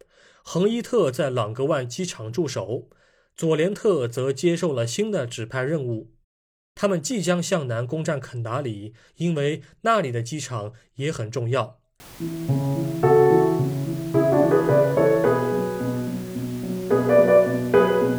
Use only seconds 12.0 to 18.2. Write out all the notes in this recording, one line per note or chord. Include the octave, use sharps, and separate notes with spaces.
E3
C#3
E3
C#3 F#4 A4
E3
C#3
E3
C#3 E4 G#4
D4 F#4
E3
G#4 B4
C#3 B4 D5
E3 A4 C#5
B2 G#4 B4
F#3
B2
F#3
B2
F#3
B2 G#4 B4
B4 D5
F#3
B4 D5
B2
F#3 G#4 B4
B2